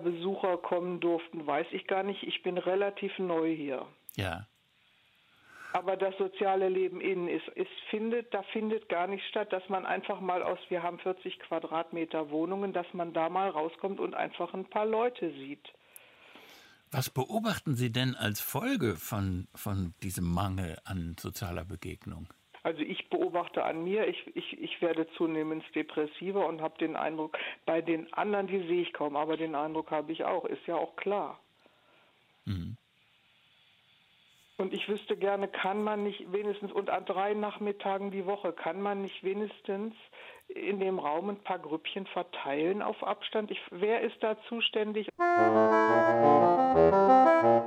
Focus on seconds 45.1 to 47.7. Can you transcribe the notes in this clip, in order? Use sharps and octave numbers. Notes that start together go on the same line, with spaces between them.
F4
A2
A3
E4
A#2
A#2
D3
F3
C4
E2
G3
C4
E4
A#2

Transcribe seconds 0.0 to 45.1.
Besucher kommen durften, weiß ich gar nicht. Ich bin relativ neu hier. Ja. Aber das soziale Leben innen ist, ist findet, da findet gar nicht statt, dass man einfach mal aus, wir haben 40 Quadratmeter Wohnungen, dass man da mal rauskommt und einfach ein paar Leute sieht. Was beobachten Sie denn als Folge von, von diesem Mangel an sozialer Begegnung? Also ich beobachte an mir, ich, ich, ich werde zunehmend depressiver und habe den Eindruck, bei den anderen, die sehe ich kaum, aber den Eindruck habe ich auch, ist ja auch klar. Mhm. Und ich wüsste gerne, kann man nicht wenigstens, und an drei Nachmittagen die Woche, kann man nicht wenigstens in dem Raum ein paar Grüppchen verteilen auf Abstand? Ich, wer ist da zuständig